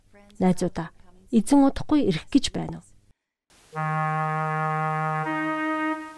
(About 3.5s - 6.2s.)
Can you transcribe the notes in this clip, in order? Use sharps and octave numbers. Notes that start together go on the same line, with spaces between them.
D#3
D#4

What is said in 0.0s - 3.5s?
Найзуудаа, эзэн удахгүй ирэх гэж байна уу?